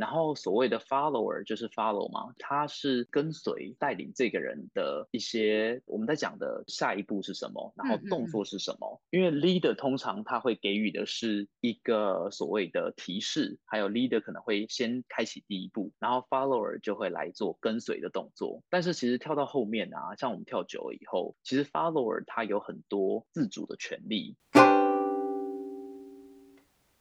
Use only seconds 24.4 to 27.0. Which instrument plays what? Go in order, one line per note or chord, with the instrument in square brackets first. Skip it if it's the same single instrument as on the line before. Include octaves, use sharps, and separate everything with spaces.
[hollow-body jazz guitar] C#4 D4 G4 B4 C5 C6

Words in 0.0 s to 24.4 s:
然后所谓的 follower 就是 follow 嘛，他是跟随带领这个人的一些我们在讲的下一步是什么，然后动作是什么。嗯嗯。因为 leader 通常他会给予的是一个所谓的提示，还有 leader 可能会先开启第一步，然后 follower 就会来做跟随的动作。但是其实跳到后面啊，像我们跳久了以后，其实 follower 他有很多自主的权利。